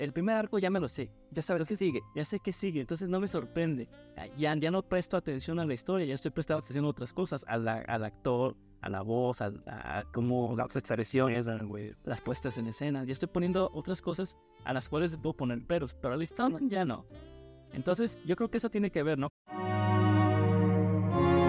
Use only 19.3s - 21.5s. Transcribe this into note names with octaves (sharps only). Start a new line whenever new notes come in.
G#2 F#3 D#4 F#4
G#2 D#3 F#3
F2 C#3 F3 C#4 F4